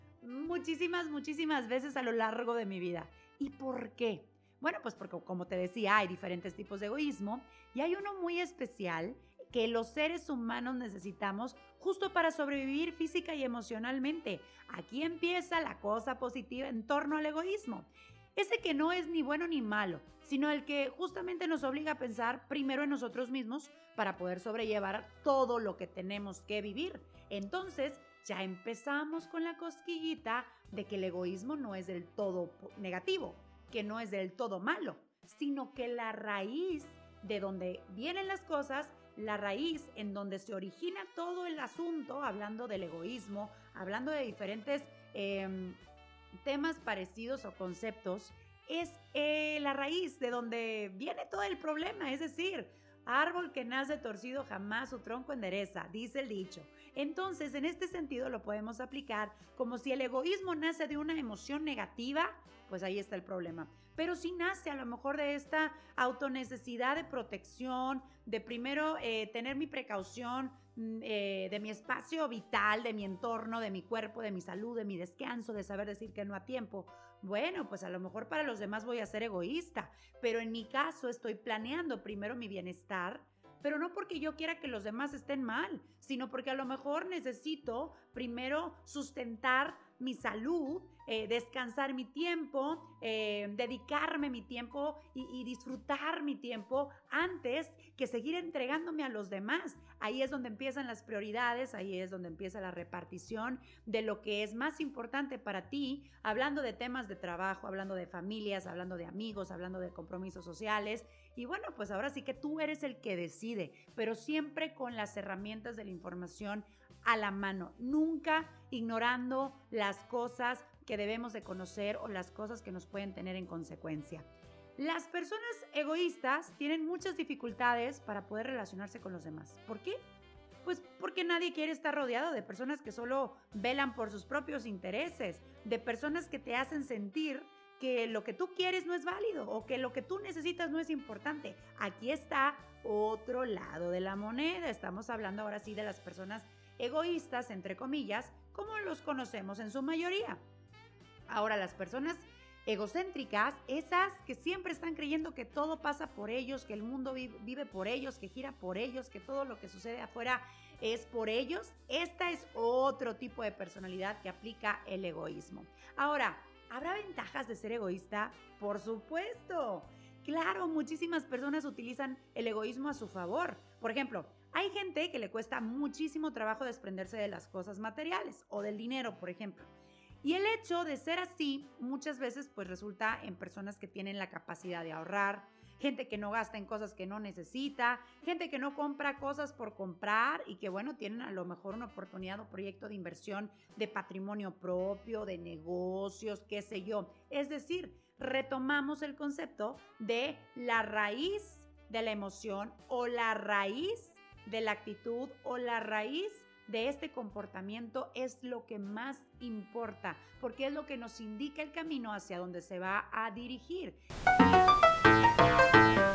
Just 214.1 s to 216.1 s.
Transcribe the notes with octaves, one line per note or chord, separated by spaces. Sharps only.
F#5
F#2
F#4
D6
E5
A2
A#5
B1
C5
A2
G3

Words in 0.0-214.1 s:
muchísimas, muchísimas veces a lo largo de mi vida. ¿Y por qué? Bueno, pues porque como te decía, hay diferentes tipos de egoísmo y hay uno muy especial que los seres humanos necesitamos justo para sobrevivir física y emocionalmente. Aquí empieza la cosa positiva en torno al egoísmo. Ese que no es ni bueno ni malo, sino el que justamente nos obliga a pensar primero en nosotros mismos para poder sobrellevar todo lo que tenemos que vivir. Entonces, ya empezamos con la cosquillita de que el egoísmo no es del todo negativo, que no es del todo malo, sino que la raíz de donde vienen las cosas, la raíz en donde se origina todo el asunto, hablando del egoísmo, hablando de diferentes em, temas parecidos o conceptos, es eh, la raíz de donde viene todo el problema, es decir, Árbol que nace torcido jamás su tronco endereza, dice el dicho. Entonces, en este sentido lo podemos aplicar como si el egoísmo nace de una emoción negativa, pues ahí está el problema. Pero si nace a lo mejor de esta autonecesidad de protección, de primero eh, tener mi precaución eh, de mi espacio vital, de mi entorno, de mi cuerpo, de mi salud, de mi descanso, de saber decir que no a tiempo. Bueno, pues a lo mejor para los demás voy a ser egoísta, pero en mi caso estoy planeando primero mi bienestar pero no porque yo quiera que los demás estén mal, sino porque a lo mejor necesito primero sustentar mi salud, eh, descansar mi tiempo, eh, dedicarme mi tiempo y, y, disfrutar mi tiempo antes que seguir entregándome a los demás. Ahí es donde empiezan las prioridades, ahí es donde empieza la repartición de lo que es más importante para ti, hablando de temas de trabajo, hablando de familias, hablando de amigos, hablando de compromisos sociales. Y bueno, pues ahora sí que tú eres el que decide, pero siempre con las herramientas de la información a la mano, nunca ignorando las cosas que debemos de conocer o las cosas que nos pueden tener en consecuencia. Las personas egoístas tienen muchas dificultades para poder relacionarse con los demás. ¿Por qué? Pues porque nadie quiere estar rodeado de personas que solo velan por sus propios intereses, de personas que te hacen sentir que lo que tú quieres no es válido o que lo que tú necesitas no es importante. Aquí está otro lado de la moneda. Estamos hablando ahora sí de las personas egoístas, entre comillas, como los conocemos en su mayoría. Ahora, las personas egocéntricas, esas que siempre están creyendo que todo pasa por ellos, que el mundo vive por ellos, que gira por ellos, que todo lo que sucede afuera es por ellos, esta es otro tipo de personalidad que aplica el egoísmo. Ahora, ¿habrá ventajas de ser egoísta? Por supuesto. Claro, muchísimas personas utilizan el egoísmo a su favor. Por ejemplo, hay gente que le cuesta muchísimo trabajo desprenderse de las cosas materiales o del dinero, por ejemplo. Y el hecho de ser así muchas veces pues resulta en personas que tienen la capacidad de ahorrar, gente que no gasta en cosas que no necesita, gente que no compra cosas por comprar y que bueno, tienen a lo mejor una oportunidad o proyecto de inversión de patrimonio propio, de negocios, qué sé yo. Es decir, retomamos el concepto de la raíz de la emoción o la raíz de la actitud o la raíz de este comportamiento es lo que más importa, porque es lo que nos indica el camino hacia donde se va a dirigir.